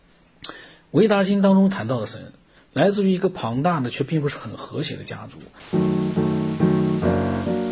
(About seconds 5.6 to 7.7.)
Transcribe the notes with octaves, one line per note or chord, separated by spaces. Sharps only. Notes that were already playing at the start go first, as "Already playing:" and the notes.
F#2 D#3 F#3 A3
F#2 D#3 F#3 A3
F#2 D#3 F#3 A3
F#1 F#2 F#3 A#3 D4
F#3 A#3 D4